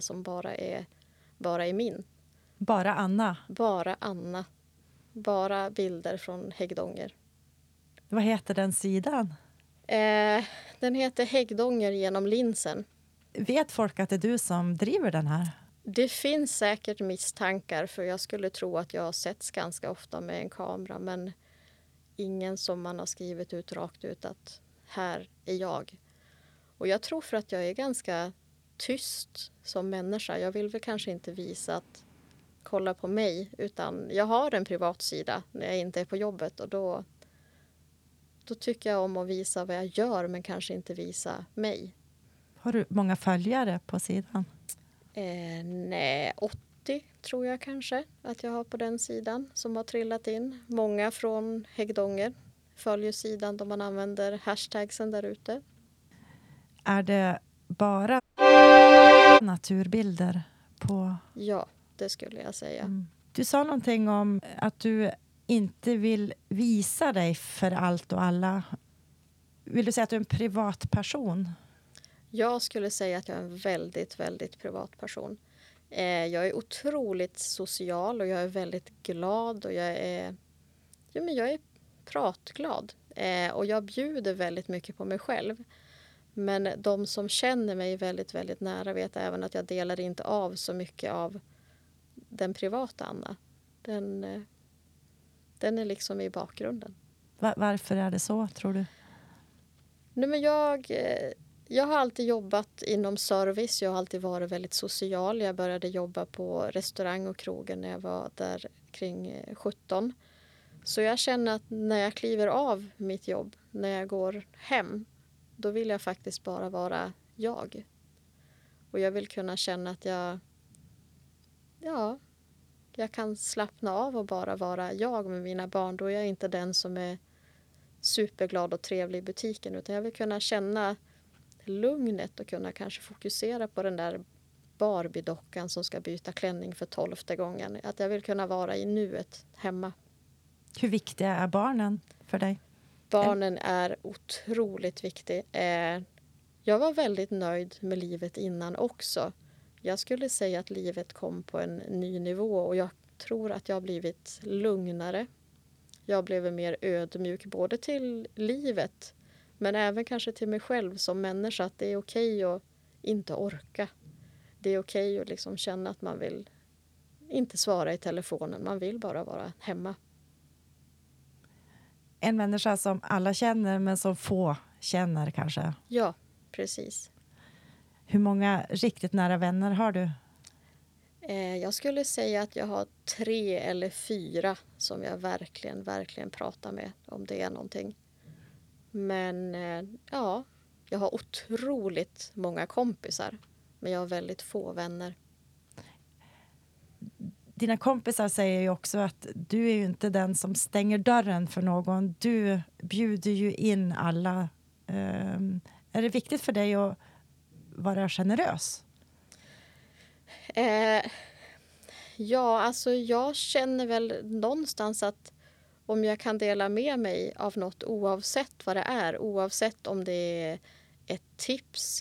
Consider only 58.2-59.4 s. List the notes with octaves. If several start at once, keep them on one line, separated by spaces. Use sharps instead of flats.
D4 G4 C5